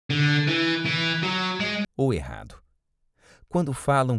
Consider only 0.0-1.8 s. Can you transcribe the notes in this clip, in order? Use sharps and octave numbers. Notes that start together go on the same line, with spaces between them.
D3
E3
E3
F#3
G#3